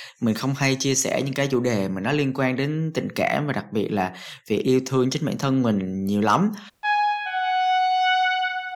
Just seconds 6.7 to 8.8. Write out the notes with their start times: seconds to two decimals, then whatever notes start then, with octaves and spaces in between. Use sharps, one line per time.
6.84 G#5
7.28 F#5